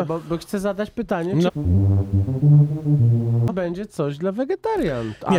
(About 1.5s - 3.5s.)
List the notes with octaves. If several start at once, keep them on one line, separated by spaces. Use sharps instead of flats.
D3
F2
G2
G2
C3
D3
D#3
D3
A#2